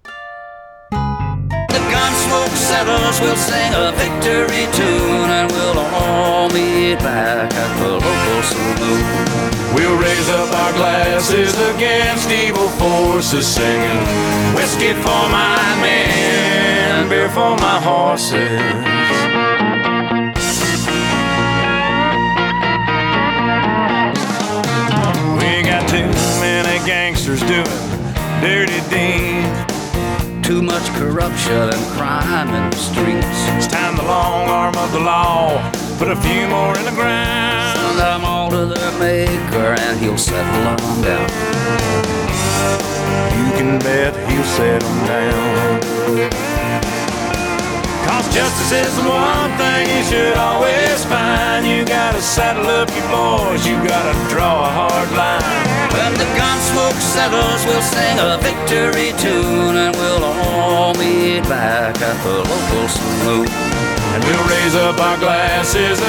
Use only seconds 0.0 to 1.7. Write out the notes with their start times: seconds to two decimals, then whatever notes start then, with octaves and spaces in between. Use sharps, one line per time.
0.05 D5 F5
0.92 C#2 G#3 G#4 B4
1.19 G1 C3
1.50 E4 A#5